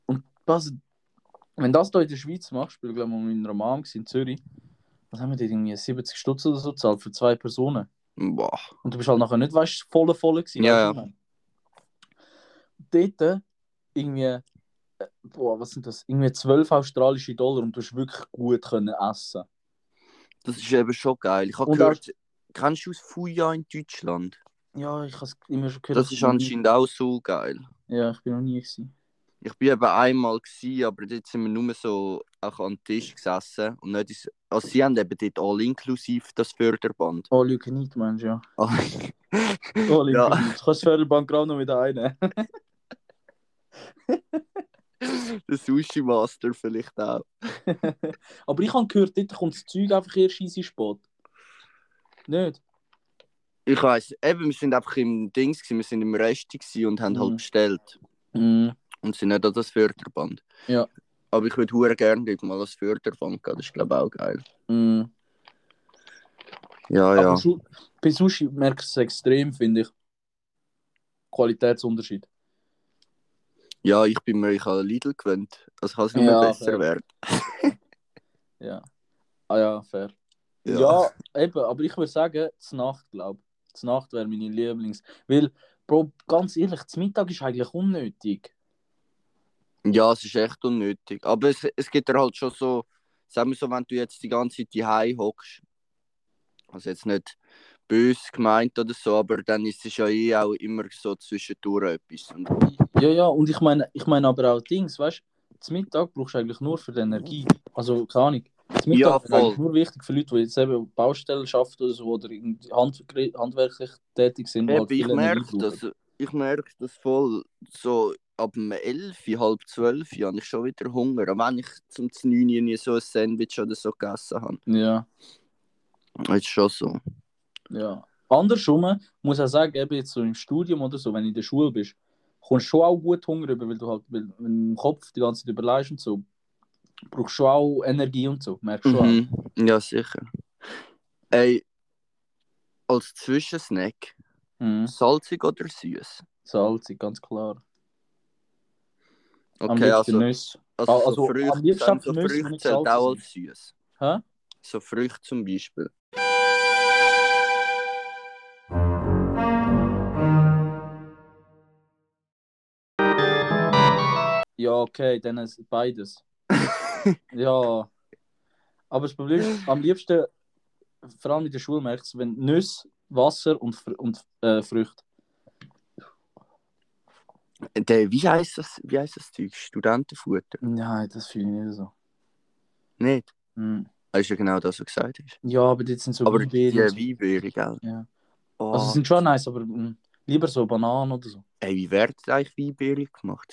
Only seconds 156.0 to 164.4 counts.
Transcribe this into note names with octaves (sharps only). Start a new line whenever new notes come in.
B4 G5
F2
F#1
A#3
G1
D#3
G3 D#4 G4 A#4
D3 G#4 A6
E3 G#3
C#3 G3 B4 A#5 B5 D6
C#6
E5